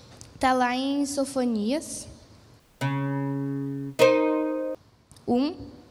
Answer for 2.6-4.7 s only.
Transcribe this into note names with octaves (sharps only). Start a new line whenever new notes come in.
C#3
D#4 A#4 C5